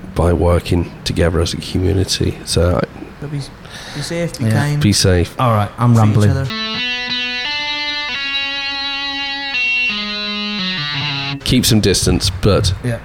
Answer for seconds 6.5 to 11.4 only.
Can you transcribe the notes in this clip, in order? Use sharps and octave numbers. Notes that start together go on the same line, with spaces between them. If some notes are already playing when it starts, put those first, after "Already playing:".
Already playing: A3
B3
B3
D4
B3
C#4
B3
G#3
F#3
D3
C#3
D3
C#3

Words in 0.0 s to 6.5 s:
by working together as a community. So But be, be safe, be Yeah. kind. be safe, All right, I'm treat each rambling.